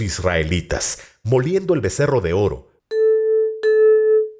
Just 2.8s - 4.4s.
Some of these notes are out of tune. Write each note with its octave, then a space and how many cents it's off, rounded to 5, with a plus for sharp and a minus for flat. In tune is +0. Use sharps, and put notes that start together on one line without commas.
A4 -5
A4 -25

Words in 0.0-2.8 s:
israelitas, moliendo el becerro de oro,